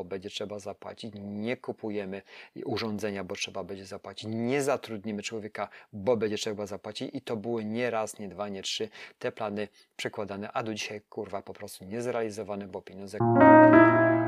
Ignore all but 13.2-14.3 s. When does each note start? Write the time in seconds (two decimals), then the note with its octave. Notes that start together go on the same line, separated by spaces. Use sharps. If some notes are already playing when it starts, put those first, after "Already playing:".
Already playing: A#2
13.35 C#4
13.40 D#4
13.73 E4